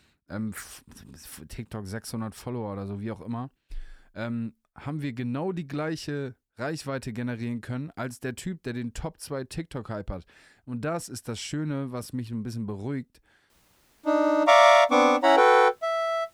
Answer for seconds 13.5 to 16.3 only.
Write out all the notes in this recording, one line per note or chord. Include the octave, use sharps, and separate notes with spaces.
D4 D#4
D5 E5 F5 A#5 C#6 D6
B3 C4 D4 C#6 D6
C#4 E4 C#5 F#5 A#5 B5
F#4 A4 B4 G5
E5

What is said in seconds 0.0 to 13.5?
ähm, TikTok 600 Follower oder so, wie auch immer, ähm, haben wir genau die gleiche Reichweite generieren können als der Typ, der den Top 2 TikTok-Hype hat. Und das ist das Schöne, was mich ein bisschen beruhigt